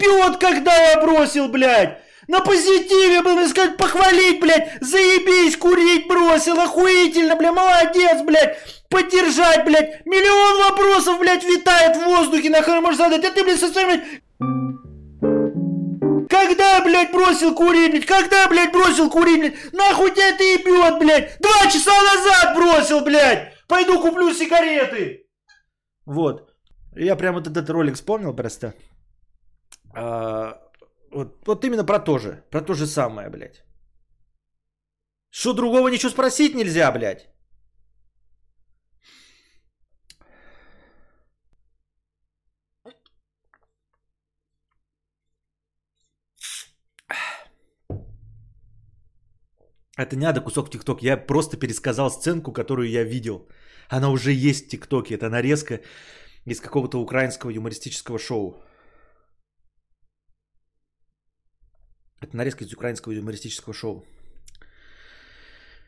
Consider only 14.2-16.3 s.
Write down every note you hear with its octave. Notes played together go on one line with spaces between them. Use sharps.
C3 B3 C4 D6
D2
D3 A3 D4 G#4 A4 C5
E3 F#3 C#4
D3 B3 D4 D#4 G4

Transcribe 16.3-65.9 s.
когда, блядь, бросил курить, блядь, когда, блядь, бросил курить, блядь, нахуй тебя это ебет, блядь. Два часа назад бросил, блядь. Пойду куплю сигареты. Вот. Я прям вот этот ролик вспомнил просто. А, вот, вот именно про то же. Про то же самое, блядь. Что другого ничего спросить нельзя, блядь? Это не надо кусок ТикТок. Я просто пересказал сценку, которую я видел. Она уже есть в ТикТоке. Это нарезка из какого-то украинского юмористического шоу. Это нарезка из украинского юмористического шоу.